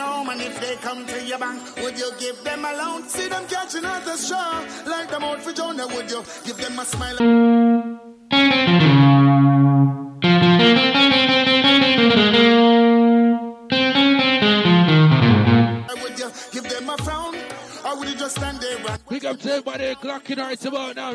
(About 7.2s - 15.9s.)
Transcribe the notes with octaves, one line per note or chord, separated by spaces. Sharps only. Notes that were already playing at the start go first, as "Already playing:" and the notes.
Already playing: A#3
C#4
C4
F3
D#3
C#3
F3
F3
A#3
C4
C#4
C4
C4
C4
C#4
C4
A#3
A#3
G#3
A#3
C4
C#4
C4
G#3
F3
D#3
C3
A#2
G#2
A#2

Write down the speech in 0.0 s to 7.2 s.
home and if they come to your bank would you give them a loan see them catching at the straw like them out for Jonah would you give them a smile